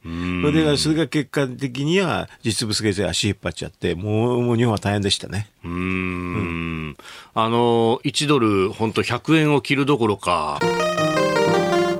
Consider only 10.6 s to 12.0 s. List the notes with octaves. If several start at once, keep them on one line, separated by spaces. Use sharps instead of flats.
F3 A#4
D#5
D#3 D#5
G3 C5
G3 A#4
F3
G4
G3
F4